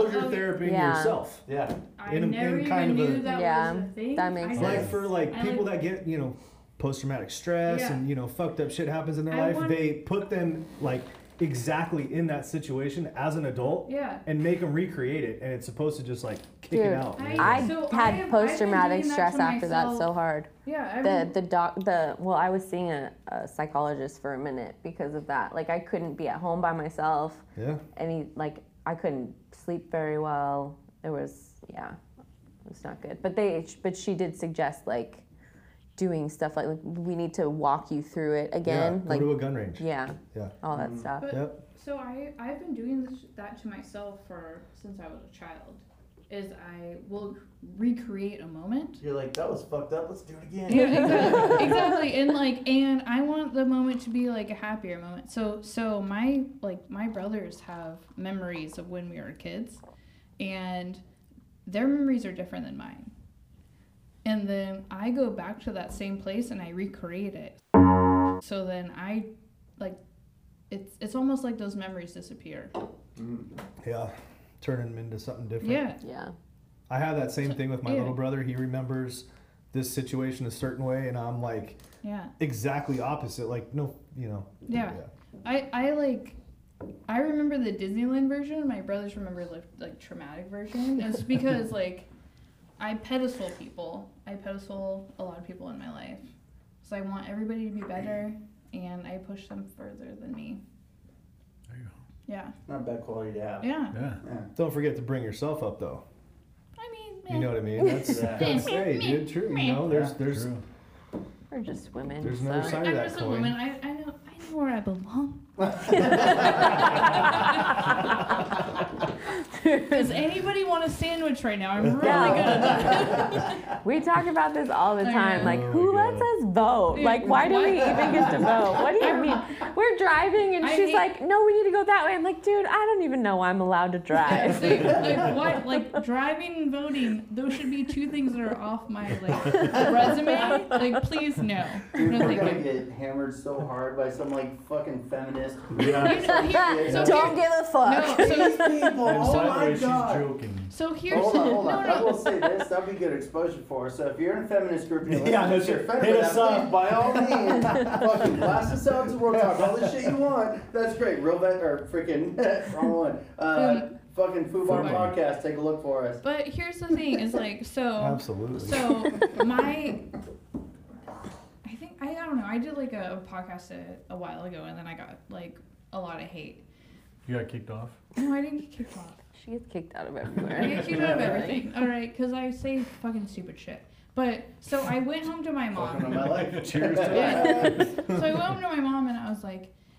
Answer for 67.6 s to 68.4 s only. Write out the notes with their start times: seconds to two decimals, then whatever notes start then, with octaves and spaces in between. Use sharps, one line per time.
67.74 F#2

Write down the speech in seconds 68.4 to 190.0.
So then I like it's it's almost like those memories disappear. Mhm. Yeah. Turning them into something different. Yeah. Yeah. I have that same thing with my Yeah. little brother. He remembers this situation a certain way, and I'm like Yeah. exactly opposite. Like no, you know. Yeah. I, I like I remember the Disneyland version. My brothers remember the like traumatic version. It's because like I pedestal people. I pedestal a lot of people in my life. So I want everybody to be better and I push them further than me. There you go. Yeah. Not bad quality to have. Yeah. Yeah. Yeah. Don't forget to bring yourself up though. I mean, You know what I mean? That's, Yeah. that's hey, dude, true. You know, there's Yeah, there's True. We're just women. There's another so- side I'm of that just a woman. I, I know I know where I belong. Does anybody want a sandwich right now? I'm really Yeah. good at that. We talk about this all the time. Like, Oh who my lets us vote? Dude, Like, why do we even get to vote? What do you mean? We're driving and I she's hate- like, no, we need to go that way. I'm like, dude, I don't even know why I'm allowed to drive. see, like what? Like driving and voting. Those should be two things that are off my like resume. Like, please no. Dude, No, we're thank gonna you. get hammered so hard by some like fucking feminist. yeah. You know, here- so don't here- give a fuck. No, so, people, And oh my way, she's god. joking. so here's Hold on, hold on. no, I will say this, that'll be good exposure for us. So if you're in a feminist group and you're Yeah, listening no to your shit. feminist, Hit us up. please, by all means, fucking blast us out to the world, talk all the shit you want. That's great. Real vet or freaking wrong one. Uh, fucking Foo Bar Foo Bar. podcast, take a look for us. But here's the thing: is like so. Absolutely. So my, I think I, I don't know. I did like a podcast a, a while ago, and then I got like a lot of hate. You got kicked off. No, I didn't get kicked off. She gets kicked out of I everywhere. get kicked out of everything. All right, because I say fucking stupid shit. But so I went home to my Welcome to mom. my life. Cheers to Yeah. so I went home to my mom and I was like,